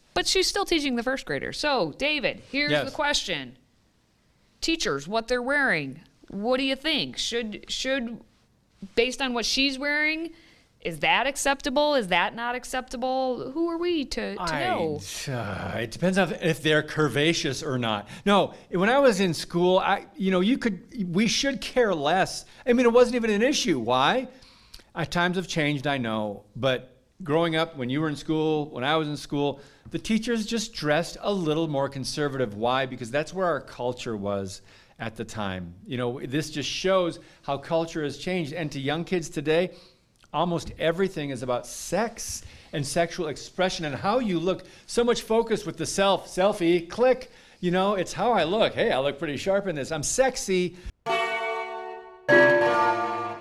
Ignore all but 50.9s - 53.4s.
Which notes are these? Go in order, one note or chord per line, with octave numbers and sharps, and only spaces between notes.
A3 F#4
B2 F4 D5
G#2 A#3